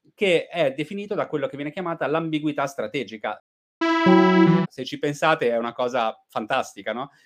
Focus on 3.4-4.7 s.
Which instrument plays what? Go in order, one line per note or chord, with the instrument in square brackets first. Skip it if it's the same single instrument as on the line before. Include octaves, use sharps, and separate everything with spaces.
[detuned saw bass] E4
[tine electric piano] F#3 G5 B5
[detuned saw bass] E3